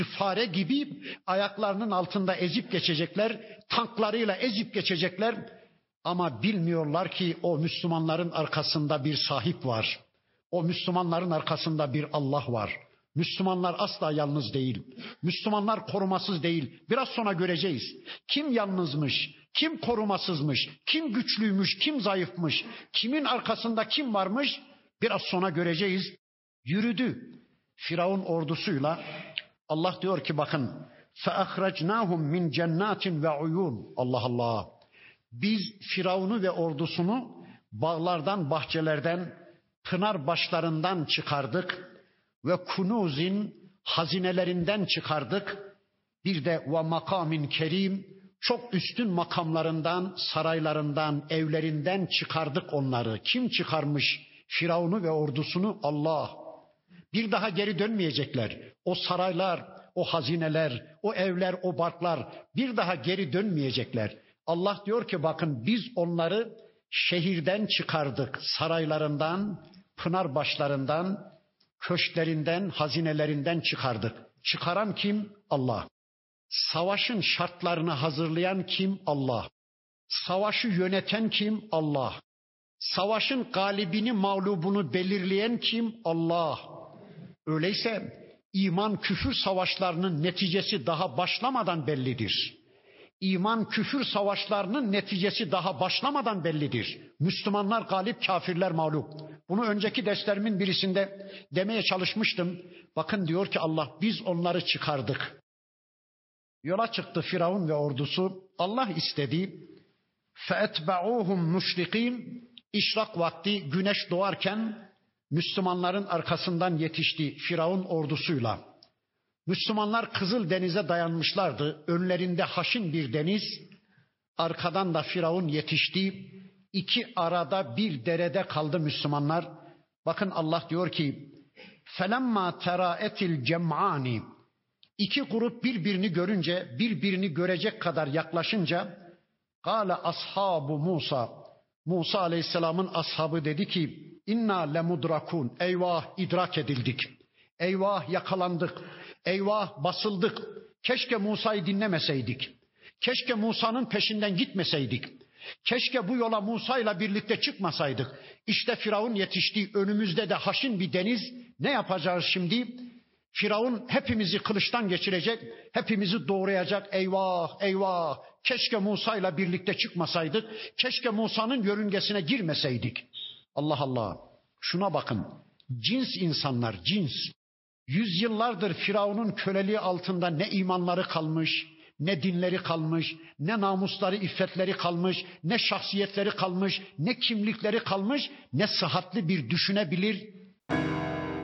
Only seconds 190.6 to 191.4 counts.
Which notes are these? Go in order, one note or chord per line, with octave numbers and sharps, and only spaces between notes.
F1 C2 D#3 G#6 C#7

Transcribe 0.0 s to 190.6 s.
fare gibi ayaklarının altında ezip geçecekler, tanklarıyla ezip geçecekler. Ama bilmiyorlar ki o Müslümanların arkasında bir sahip var. O Müslümanların arkasında bir Allah var. Müslümanlar asla yalnız değil. Müslümanlar korumasız değil. Biraz sonra göreceğiz. Kim yalnızmış, kim korumasızmış, kim güçlüymüş, kim zayıfmış, kimin arkasında kim varmış biraz sonra göreceğiz. Yürüdü. Firavun ordusuyla Allah diyor ki bakın فَاَخْرَجْنَاهُمْ min cennatin ve uyun. Allah Allah. Biz Firavun'u ve ordusunu bağlardan, bahçelerden, pınar başlarından çıkardık ve kunuzin hazinelerinden çıkardık. Bir de ve makamin kerim çok üstün makamlarından, saraylarından, evlerinden çıkardık onları. Kim çıkarmış Firavun'u ve ordusunu? Allah. Bir daha geri dönmeyecekler. O saraylar, o hazineler, o evler, o barklar bir daha geri dönmeyecekler. Allah diyor ki bakın biz onları şehirden çıkardık, saraylarından, pınar başlarından, köşklerinden, hazinelerinden çıkardık. Çıkaran kim? Allah. Savaşın şartlarını hazırlayan kim? Allah. Savaşı yöneten kim? Allah. Savaşın galibini, mağlubunu belirleyen kim? Allah. Öyleyse iman küfür savaşlarının neticesi daha başlamadan bellidir İman küfür savaşlarının neticesi daha başlamadan bellidir. Müslümanlar galip, kafirler mağlup. Bunu önceki derslerimin birisinde demeye çalışmıştım. Bakın diyor ki Allah biz onları çıkardık. Yola çıktı Firavun ve ordusu. Allah istedi. فَاَتْبَعُوهُمْ مُشْرِقِينَ İşrak vakti güneş doğarken Müslümanların arkasından yetişti Firavun ordusuyla. Müslümanlar Kızıl Denize dayanmışlardı. Önlerinde haşin bir deniz, arkadan da Firavun yetişti. İki arada bir derede kaldı Müslümanlar. Bakın Allah diyor ki: "Felemma teraetil cem'ani" İki grup birbirini görünce, birbirini görecek kadar yaklaşınca Kale ashabu Musa. Musa Aleyhisselam'ın ashabı dedi ki: "İnna lemudrakun." Eyvah, idrak edildik. Eyvah yakalandık. Eyvah basıldık. Keşke Musa'yı dinlemeseydik. Keşke Musa'nın peşinden gitmeseydik. Keşke bu yola Musa birlikte çıkmasaydık. İşte Firavun yetişti. Önümüzde de haşin bir deniz. Ne yapacağız şimdi? Firavun hepimizi kılıçtan geçirecek, hepimizi doğrayacak. Eyvah, eyvah. Keşke Musa birlikte çıkmasaydık. Keşke Musa'nın yörüngesine girmeseydik. Allah Allah. Şuna bakın. Cins insanlar, cins. Yüzyıllardır Firavun'un köleliği altında ne imanları kalmış, ne dinleri kalmış, ne namusları, iffetleri kalmış, ne şahsiyetleri kalmış, ne kimlikleri kalmış, ne sıhhatli bir düşünebilir